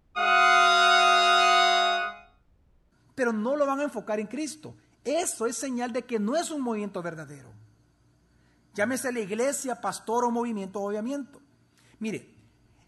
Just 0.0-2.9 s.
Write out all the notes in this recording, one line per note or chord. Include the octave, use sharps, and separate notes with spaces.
G#3 F#4 F5 F#5 D#6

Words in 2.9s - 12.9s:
Pero no lo van a enfocar en Cristo. Eso es señal de que no es un movimiento verdadero. Llámese la iglesia, pastor o movimiento o obviamiento. Mire,